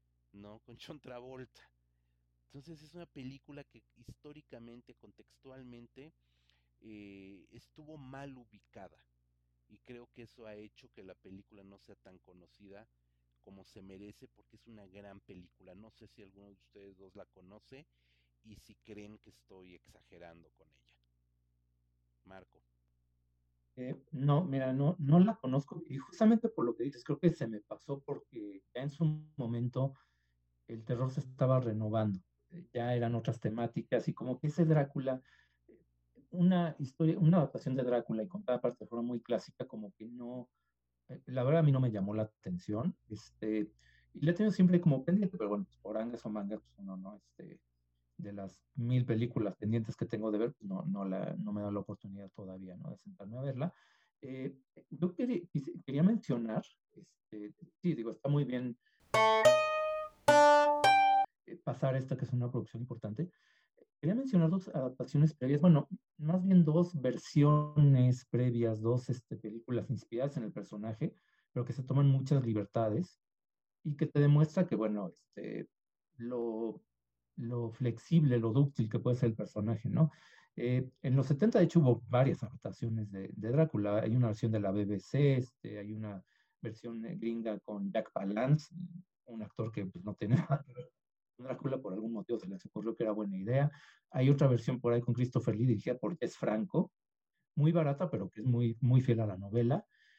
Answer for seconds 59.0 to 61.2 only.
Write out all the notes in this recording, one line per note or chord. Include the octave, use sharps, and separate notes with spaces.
A3
D#5
D4
G5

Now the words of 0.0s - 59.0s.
¿no? Con John Travolta. Entonces es una película que históricamente, contextualmente, eh, estuvo mal ubicada. Y creo que eso ha hecho que la película no sea tan conocida como se merece porque es una gran película. No sé si alguno de ustedes dos la conoce y si creen que estoy exagerando con ella. Marco. Eh, no, mira, no, no la conozco. Y justamente por lo que dices, creo que se me pasó porque ya en su momento el terror se estaba renovando, ya eran otras temáticas y como que ese Drácula, una historia, una adaptación de Drácula y contada parte de forma muy clásica, como que no, eh, la verdad a mí no me llamó la atención, este, y la he tenido siempre como pendiente, pero bueno, pues, por angas o mangas, pues uno no, este, de las mil películas pendientes que tengo de ver, pues no, no, la, no me da la oportunidad todavía, ¿no? De sentarme a verla. Eh, yo quería, quería mencionar, este, sí, digo, está muy bien